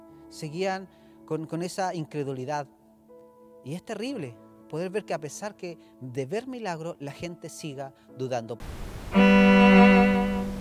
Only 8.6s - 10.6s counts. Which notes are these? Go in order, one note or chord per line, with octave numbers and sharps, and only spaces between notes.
G3 B3